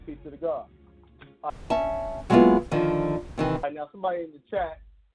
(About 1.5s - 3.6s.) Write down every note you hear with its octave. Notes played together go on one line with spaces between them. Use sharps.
C#4 E5 A5
F#3 G#3 A#3 B3 E4 F4
D3 D#3 F3
C3 D#3 E3